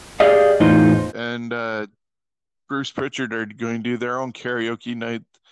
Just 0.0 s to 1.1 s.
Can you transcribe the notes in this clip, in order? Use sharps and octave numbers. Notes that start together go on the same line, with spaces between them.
G4 G#4 D5 D#5 F5
E2 A2 D#4 F4 C5